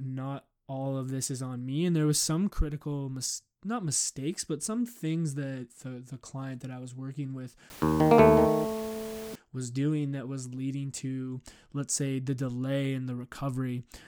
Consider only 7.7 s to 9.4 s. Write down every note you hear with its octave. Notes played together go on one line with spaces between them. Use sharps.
D#2
D#3
A#3
D#2 A3
D#3